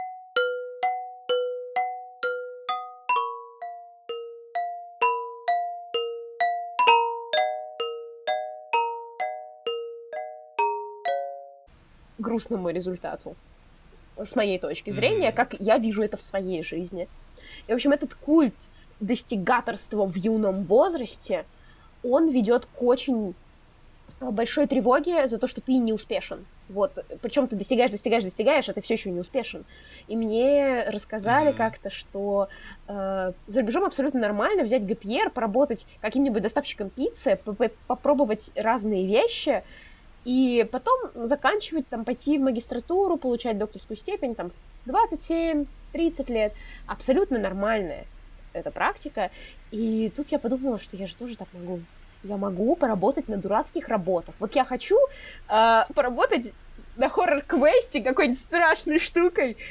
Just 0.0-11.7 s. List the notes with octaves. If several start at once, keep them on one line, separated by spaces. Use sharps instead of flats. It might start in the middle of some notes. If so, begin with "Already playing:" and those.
Already playing: F#5
B4 F6
F#5
B4
F#5
B4 F6
F#5 D#6
B5
A#4 C#6
F5
A#4
F5
A#4 B5
F5
A#4
F5
B5
A#4 A#5
D#5 F#5
A#4
D#5 F#5
A#4 A#5
D#5 F#5
A#4
D#5 F#5
G#4 A#5
C#5 F5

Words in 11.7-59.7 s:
грустному результату с моей точки зрения, Мгм. как я вижу это в своей жизни. И, в общем, этот культ достигаторства в юном возрасте, он ведет к очень большой тревоге за то, что ты не успешен. Вот. Причем ты достигаешь, достигаешь, достигаешь, а ты все еще не успешен. И мне рассказали Мгм. как-то, что э, за рубежом абсолютно нормально взять ГПР, поработать каким-нибудь доставщиком пиццы, попробовать разные вещи, и потом заканчивать, там, пойти в магистратуру, получать докторскую степень, там, в 27-30 лет. Абсолютно нормальная эта практика. И тут я подумала, что я же тоже так могу. Я могу поработать на дурацких работах. Вот я хочу э, поработать на хоррор-квесте какой-нибудь страшной штукой.